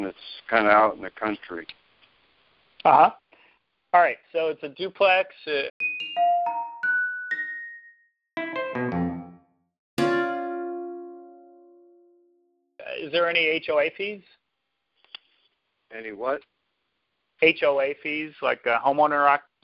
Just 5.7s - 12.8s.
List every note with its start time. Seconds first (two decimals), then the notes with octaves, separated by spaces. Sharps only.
5.80 D#7
6.00 F7
6.17 F5
6.46 A#5
6.83 F#6
7.31 A#6
8.37 E4
8.56 C5
8.75 B2
8.92 F2
9.98 C#4 F4 D5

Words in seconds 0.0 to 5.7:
It's kind of out in the country. Uh huh. All right. So it's a duplex. Uh,